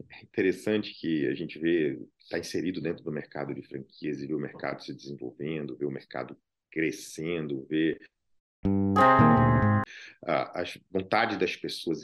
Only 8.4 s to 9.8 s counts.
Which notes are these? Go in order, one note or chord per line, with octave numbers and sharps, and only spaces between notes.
G2
C3 C4 G#4
A#2 D#3 A#3
D2 A#2
G#2